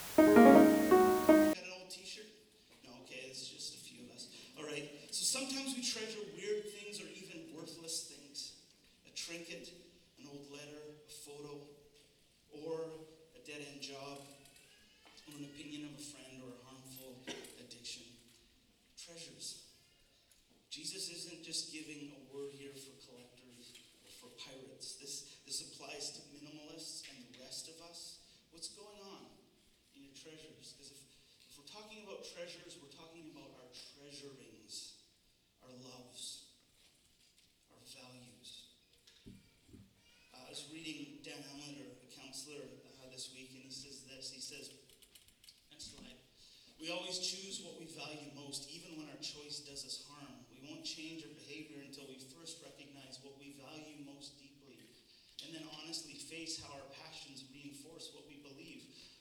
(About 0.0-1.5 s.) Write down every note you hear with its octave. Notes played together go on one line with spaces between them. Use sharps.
D#4
G#3
A#3
C#4
D#4
F#4
D#4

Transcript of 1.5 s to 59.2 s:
Got an old t-shirt? No, okay, it's just a few of us. All right. So sometimes we treasure weird things or even worthless things. A trinket, an old letter, a photo, or a dead-end job, or an opinion of a friend, or a harmful addiction. Treasures. Jesus isn't just giving a word here for collectors or for pirates. This, this applies to minimalists and the rest of us. What's going on in your treasures? Because if, if we're talking about treasures, we're talking about our treasurings, our loves, our values. Uh, I was reading Dan Hamlet, a counselor, uh, this week, and he says this. He says. We always choose what we value most, even when our choice does us harm. We won't change our behavior until we first recognize what we value most deeply, and then honestly face how our passions reinforce what we believe.